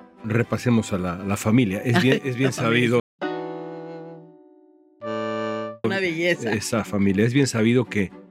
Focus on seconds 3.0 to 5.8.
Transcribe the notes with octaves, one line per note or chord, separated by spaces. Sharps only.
E3 D4 D#4 F#4
A2 D5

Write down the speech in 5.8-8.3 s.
una belleza. Esa familia. Es bien sabido que,